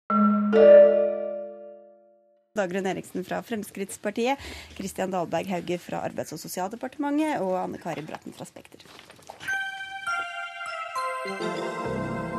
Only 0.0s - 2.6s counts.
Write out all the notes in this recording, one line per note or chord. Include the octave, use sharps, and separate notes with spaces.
G#3
F4 A4 D5 D#5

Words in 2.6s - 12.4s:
Dagrun Eriksen fra Fremskrittspartiet, Kristian Dahlberg Hauge fra Arbeids- og sosialdepartementet og Anne Kari Bratten fra Spekter.